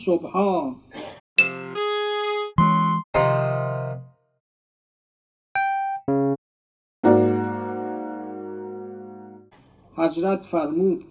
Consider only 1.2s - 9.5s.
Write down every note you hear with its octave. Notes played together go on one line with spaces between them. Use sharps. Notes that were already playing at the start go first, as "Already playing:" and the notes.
C3 F3 E7
G#4
B2 E3 F#3 G#3 C#4 C6
C3 D#3 F3 D#4 C6
G5
C#3
G#2 A#3 F#4 D5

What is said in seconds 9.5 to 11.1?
حضرت فرمود